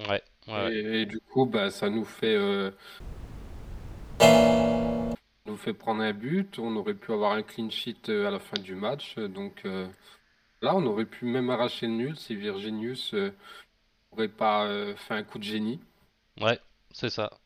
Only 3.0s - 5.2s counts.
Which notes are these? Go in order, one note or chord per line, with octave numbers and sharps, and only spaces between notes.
A#2 E3 C#4 D4 E5 C6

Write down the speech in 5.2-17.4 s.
nous fait prendre un but. On aurait pu avoir un clean sheet à la fin du match. Donc euh, là, on aurait pu même arracher le nul si Virginius euh, n'aurait pas euh, fait un coup de génie. Ouais, c'est ça.